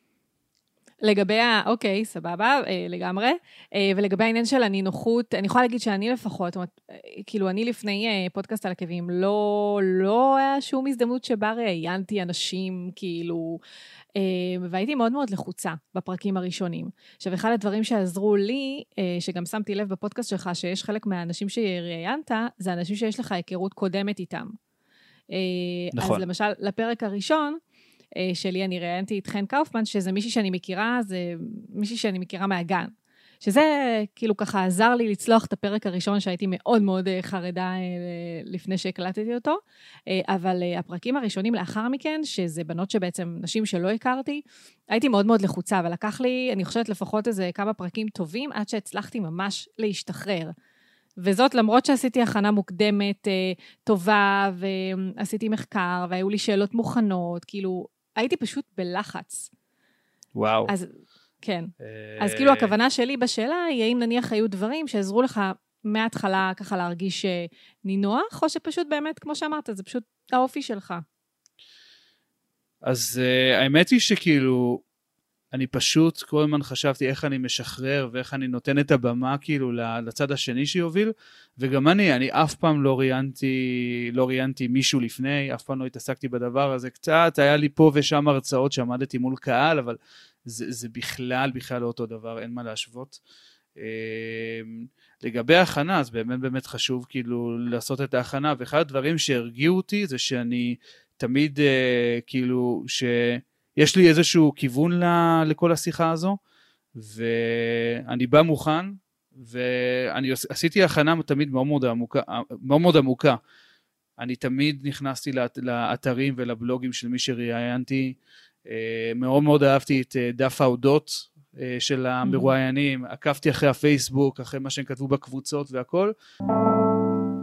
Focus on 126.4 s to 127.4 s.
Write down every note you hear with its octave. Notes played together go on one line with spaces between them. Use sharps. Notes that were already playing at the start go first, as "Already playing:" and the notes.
Already playing: A2 G3 C4
A3
A3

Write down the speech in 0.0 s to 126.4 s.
לגבי ה... אוקיי, סבבה, אה, לגמרי. אה, ולגבי העניין של הנינוחות, אני יכולה להגיד שאני לפחות, אומרת, אה, כאילו, אני לפני אה, פודקאסט על עקבים, לא, לא היה שום הזדמנות שבה ראיינתי אנשים, כאילו, אה, והייתי מאוד מאוד לחוצה בפרקים הראשונים. עכשיו, אחד הדברים שעזרו לי, אה, שגם שמתי לב בפודקאסט שלך, שיש חלק מהאנשים שראיינת, זה אנשים שיש לך היכרות קודמת איתם. נכון. אז למשל, לפרק הראשון, אה, שלי אני ראיינתי את חן קאופמן, שזה מישהי שאני מכירה, זה מישהי שאני מכירה מהגן. שזה כאילו ככה עזר לי לצלוח את הפרק הראשון שהייתי מאוד מאוד אה, חרדה אה, לפני שהקלטתי אותו, אבל הפרקים הראשונים לאחר מכן, שזה בנות שבעצם, נשים שלא הכרתי, הייתי מאוד מאוד לחוצה, ולקח לי, אני חושבת לפחות איזה כמה פרקים טובים, עד שהצלחתי ממש להשתחרר. וזאת למרות שעשיתי הכנה מוקדמת טובה, ועשיתי מחקר, והיו לי שאלות מוכנות, כאילו, הייתי פשוט בלחץ. וואו. אז, כן. אז כאילו הכוונה שלי בשאלה היא, האם נניח היו דברים שעזרו לך מההתחלה ככה להרגיש אה, נינוח, או שפשוט באמת, כמו שאמרת, זה פשוט האופי שלך. אז uh, האמת היא שכאילו, אני פשוט כל הזמן חשבתי איך אני משחרר ואיך אני נותן את הבמה כאילו לצד השני שיוביל וגם אני, אני אף פעם לא ראיינתי, לא ראיינתי מישהו לפני, אף פעם לא התעסקתי בדבר הזה, קצת היה לי פה ושם הרצאות שעמדתי מול קהל, אבל זה, זה בכלל בכלל לא אותו דבר, אין מה להשוות. אמ, לגבי ההכנה, אז באמת באמת חשוב כאילו לעשות את ההכנה, ואחד הדברים שהרגיעו אותי זה שאני תמיד אה, כאילו, ש... יש לי איזשהו כיוון לכל השיחה הזו, ואני בא מוכן, ואני עשיתי הכנה תמיד מאוד מאוד עמוקה, מאוד מאוד עמוקה. אני תמיד נכנסתי לאתרים ולבלוגים של מי שראיינתי, אה, מאוד מאוד אהבתי את אה, דף ההודות אה, של המרואיינים, mm-hmm. עקבתי אחרי הפייסבוק, אחרי מה שהם כתבו בקבוצות והכל,